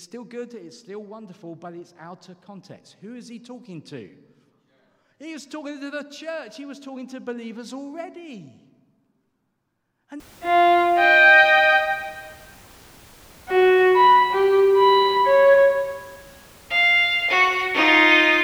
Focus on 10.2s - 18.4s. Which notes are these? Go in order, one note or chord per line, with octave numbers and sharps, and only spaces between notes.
F4
D#5 G5
F#4
B5
G4
B5
C#5
F5
F#4
D#4 F4